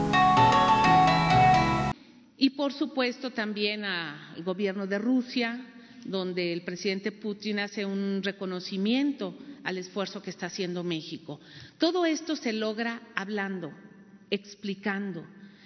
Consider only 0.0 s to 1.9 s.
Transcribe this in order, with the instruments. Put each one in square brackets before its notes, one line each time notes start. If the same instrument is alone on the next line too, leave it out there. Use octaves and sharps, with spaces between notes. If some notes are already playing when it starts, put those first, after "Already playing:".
Already playing: [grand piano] C#3 E3 G#3
[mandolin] F#4
[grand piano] B2 G#3 C#4 [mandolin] A4
[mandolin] C#5
A4
[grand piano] E2 C#3 E3 [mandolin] F#4
[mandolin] E4
[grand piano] C#2 B2 G#3 [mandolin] F#4
[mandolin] E4